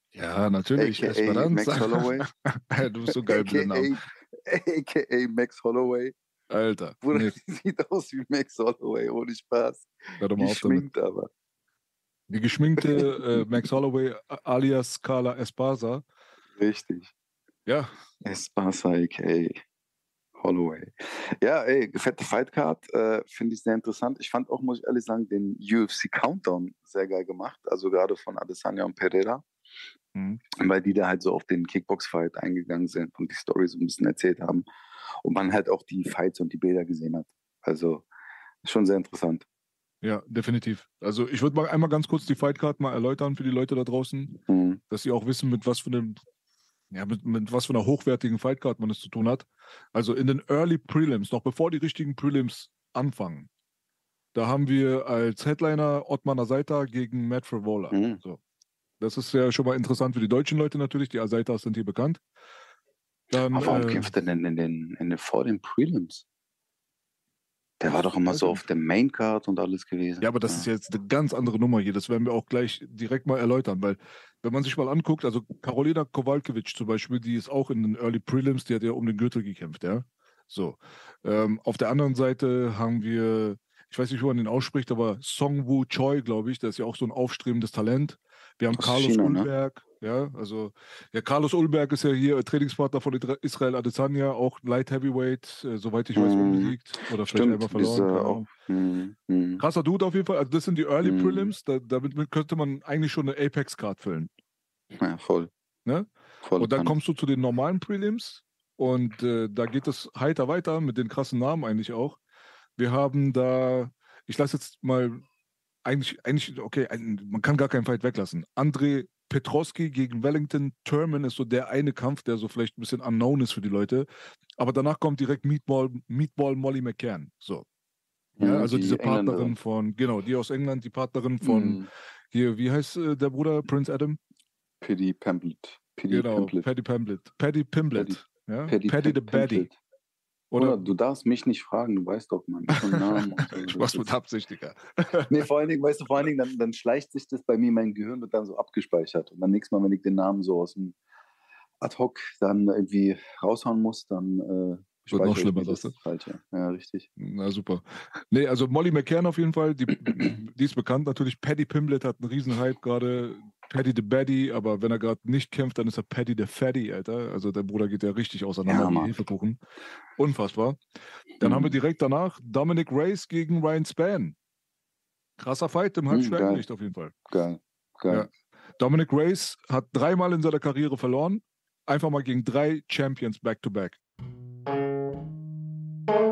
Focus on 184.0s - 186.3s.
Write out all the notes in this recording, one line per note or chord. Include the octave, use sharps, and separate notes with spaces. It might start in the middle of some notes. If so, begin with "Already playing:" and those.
B2
C#3
D#3
G#3
A3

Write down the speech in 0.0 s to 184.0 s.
Ja, natürlich. AKA Esperanza. Max Holloway. du bist so geil mit Namen. AKA, Max Holloway. Alter. Bruder, Nee, sieht aus wie Max Holloway, ohne Spaß. hör mal auf damit. Geschminkt aber. Die geschminkte äh, Max Holloway alias Carla Espasa. Richtig. Ja, Espasa, AKA Holloway. Ja, ey, fette Fightcard. Äh, Finde ich sehr interessant. Ich fand auch, muss ich ehrlich sagen, den UFC Countdown sehr geil gemacht. Also gerade von Adesanya und Pereira. Mhm. Weil die da halt so auf den Kickbox-Fight eingegangen sind und die Story so ein bisschen erzählt haben. Und man halt auch die Fights und die Bilder gesehen hat. Also schon sehr interessant. Ja, definitiv. Also ich würde mal einmal ganz kurz die Fightcard mal erläutern für die Leute da draußen, Mhm. dass sie auch wissen, mit was für einem, ja, mit, mit was für einer hochwertigen Fightcard man es zu tun hat. Also in den Early Prelims, noch bevor die richtigen Prelims anfangen, da haben wir als Headliner Ottmar Asaita gegen Matt Frivola. Mhm. So. Das ist ja schon mal interessant für die deutschen Leute natürlich. Die Asaitas sind hier bekannt. Dann, Aber warum äh, kämpft er denn in den, in den, vor den Prelims? Der war doch immer so auf der Maincard und alles gewesen. Ja, aber das ist jetzt eine ganz andere Nummer hier. Das werden wir auch gleich direkt mal erläutern, weil wenn man sich mal anguckt, also Karolina Kowalkiewicz zum Beispiel, die ist auch in den Early Prelims, die hat ja um den Gürtel gekämpft, ja. So. Ähm, auf der anderen Seite haben wir, ich weiß nicht, wie man den ausspricht, aber Song Woo Choi, glaube ich, der ist ja auch so ein aufstrebendes Talent. Wir haben Aus Carlos China, ne? Ulberg, ja, also ja, Carlos Ulberg ist ja hier äh, Trainingspartner von Isra- Israel Adesanya, auch Light Heavyweight, äh, soweit ich weiß, Mhm. unbesiegt oder vielleicht Stimmt, einmal verloren. diese. Mhm. Mhm. Krasser Dude auf jeden Fall. Also das sind die Early Mhm. Prelims. Da, damit könnte man eigentlich schon eine Apex-Card füllen. Ja, voll. Ne? voll Und dann kann. kommst du zu den normalen Prelims und äh, da geht es heiter weiter mit den krassen Namen eigentlich auch. Wir haben da, ich lasse jetzt mal eigentlich, eigentlich, okay, ein, man kann gar keinen Fight weglassen. André Petrowski gegen Wellington Turman ist so der eine Kampf, der so vielleicht ein bisschen unknown ist für die Leute. Aber danach kommt direkt Meatball, Meatball Molly McCann. So. Ja, Mhm, also die diese Partnerin Engländerin. von, genau, die aus England, die Partnerin von, Mhm. hier, wie heißt äh, der Bruder, Prince Adam? Paddy Pamphlet. Paddy Genau, Pamphlet. Paddy Pimblett. Paddy Pimblett. Ja? Paddy, Paddy, the Pam- Baddy. Oder? Oder du darfst mich nicht fragen, du weißt doch, man. Schon Namen ich Das mach's mit ist- Absicht, Digga. Nee, vor allen Dingen, weißt du, vor allen Dingen, dann, dann schleicht sich das bei mir, mein Gehirn wird dann so abgespeichert. Und dann nächstes Mal, wenn ich den Namen so aus dem ad hoc dann irgendwie raushauen muss, dann äh, Wird noch schlimmer, mir das sagst Falsche. Ja, richtig. Na super. Nee, also Molly McCann auf jeden Fall, die, die ist bekannt natürlich. Paddy Pimblett hat einen riesen Hype gerade. Paddy the Baddy, aber wenn er gerade nicht kämpft, dann ist er Paddy the Fatty, Alter. Also der Bruder geht ja richtig auseinander Ja, wie. Hefekuchen. Unfassbar. Dann Mhm. haben wir direkt danach Dominic Reyes gegen Ryan Spann. Krasser Fight im Mhm, Halbschwergewicht auf jeden Fall. Geil. Geil. Dominic Reyes hat dreimal in seiner Karriere verloren. Einfach mal gegen drei Champions back-to-back.